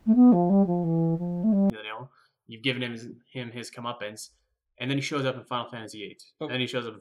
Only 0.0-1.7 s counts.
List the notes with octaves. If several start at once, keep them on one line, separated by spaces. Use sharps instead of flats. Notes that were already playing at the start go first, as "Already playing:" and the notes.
A3
B3
F3
G3
F3
E3
F3
A3
G3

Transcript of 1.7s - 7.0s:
You know you've given him his, him his comeuppance, and then he shows up in Final Fantasy VIII, But- then he shows up in